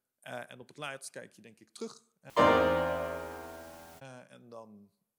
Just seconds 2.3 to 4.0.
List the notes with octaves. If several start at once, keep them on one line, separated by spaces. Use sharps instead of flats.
E2 C4 D#4 A#4 D5 C6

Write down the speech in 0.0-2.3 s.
en op het laatst kijk je denk ik terug.